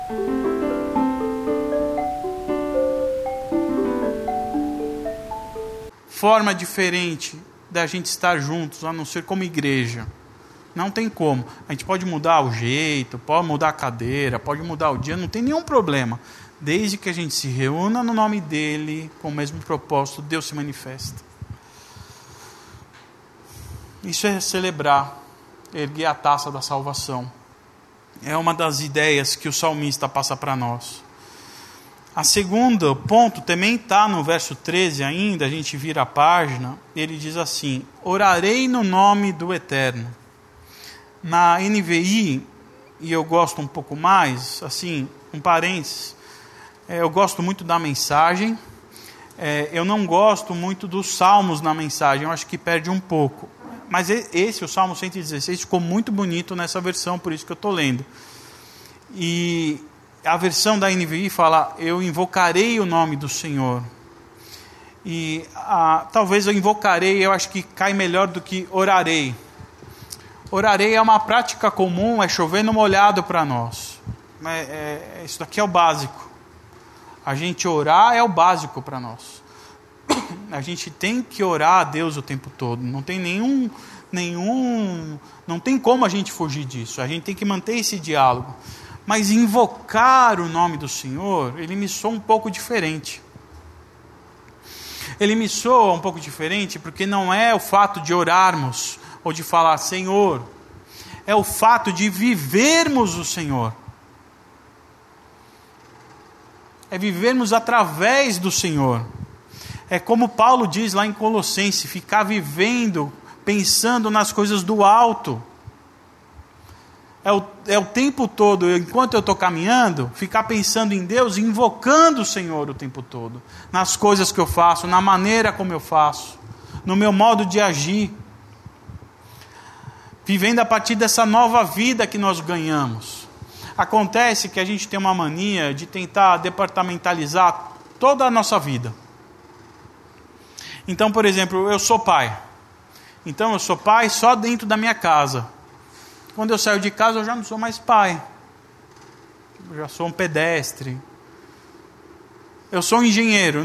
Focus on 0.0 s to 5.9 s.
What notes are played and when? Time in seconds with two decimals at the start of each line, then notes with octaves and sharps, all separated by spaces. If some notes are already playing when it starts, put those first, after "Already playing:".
Already playing: F#5
0.09 A3
0.18 G4
0.27 C4
0.44 E4 G4
0.62 D4
0.70 B4
0.96 C4 A5
1.20 A4
1.47 D4 A4
1.72 D5
1.80 D4
1.98 F#5
2.24 F#4
2.48 D4 F#4
2.74 C5
3.00 C5
3.26 G5
3.52 D4 E4
3.69 C4
3.77 G4
3.85 B3
4.02 A3 D5
4.28 F#5
4.54 D4
4.80 A4
5.05 E5
5.31 A5
5.55 A4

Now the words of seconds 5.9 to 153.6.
forma diferente da gente estar juntos, a não ser como igreja. Não tem como. A gente pode mudar o jeito, pode mudar a cadeira, pode mudar o dia, não tem nenhum problema. Desde que a gente se reúna no nome dele, com o mesmo propósito, Deus se manifesta. Isso é celebrar, erguer a taça da salvação. É uma das ideias que o salmista passa para nós. A segunda ponto também está no verso 13 ainda, a gente vira a página, ele diz assim: Orarei no nome do Eterno. Na NVI, e eu gosto um pouco mais, assim, um parênteses, é, eu gosto muito da mensagem, é, eu não gosto muito dos salmos na mensagem, eu acho que perde um pouco. Mas esse, o Salmo 116, ficou muito bonito nessa versão, por isso que eu estou lendo. E a versão da NVI fala: Eu invocarei o nome do Senhor. E talvez eu invocarei, eu acho que cai melhor do que orarei. Orarei é uma prática comum, é chover no molhado para nós. É, é, isso daqui é o básico. A gente orar é o básico para nós. A gente tem que orar a Deus o tempo todo. Não tem nenhum, nenhum, não tem como a gente fugir disso. A gente tem que manter esse diálogo. Mas invocar o nome do Senhor, ele me soa um pouco diferente. Ele me soa um pouco diferente porque não é o fato de orarmos ou de falar Senhor, é o fato de vivermos o Senhor. É vivermos através do Senhor. É como Paulo diz lá em Colossenses: ficar vivendo, pensando nas coisas do alto é o, é o tempo todo, enquanto eu estou caminhando, ficar pensando em Deus, invocando o Senhor o tempo todo, nas coisas que eu faço, na maneira como eu faço, no meu modo de agir, vivendo a partir dessa nova vida que nós ganhamos. Acontece que a gente tem uma mania de tentar departamentalizar toda a nossa vida. Então, por exemplo, eu sou pai. Então, eu sou pai só dentro da minha casa. Quando eu saio de casa, eu já não sou mais pai. Eu já sou um pedestre. Eu sou um engenheiro.